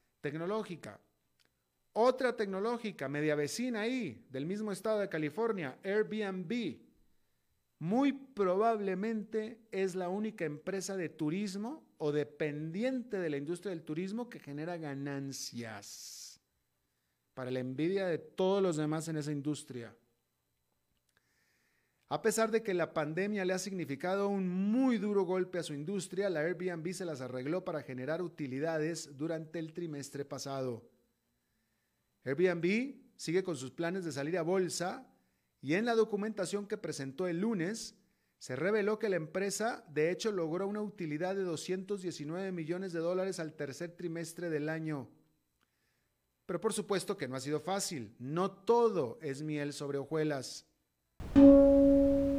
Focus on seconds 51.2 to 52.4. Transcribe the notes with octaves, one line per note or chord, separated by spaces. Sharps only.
C#4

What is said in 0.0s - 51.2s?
tecnológica. Otra tecnológica, media vecina ahí, del mismo estado de California, Airbnb, muy probablemente es la única empresa de turismo o dependiente de la industria del turismo que genera ganancias para la envidia de todos los demás en esa industria. A pesar de que la pandemia le ha significado un muy duro golpe a su industria, la Airbnb se las arregló para generar utilidades durante el trimestre pasado. Airbnb sigue con sus planes de salir a bolsa y en la documentación que presentó el lunes se reveló que la empresa de hecho logró una utilidad de 219 millones de dólares al tercer trimestre del año. Pero por supuesto que no ha sido fácil, no todo es miel sobre hojuelas.